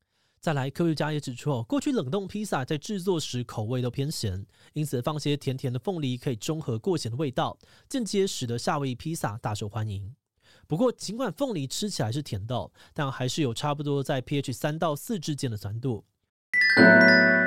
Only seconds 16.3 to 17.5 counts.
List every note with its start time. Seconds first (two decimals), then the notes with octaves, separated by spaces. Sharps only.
16.54 B6
16.61 A6
16.70 G6
16.77 A2 F#3 B3 E4 F#6
17.01 B6
17.08 A6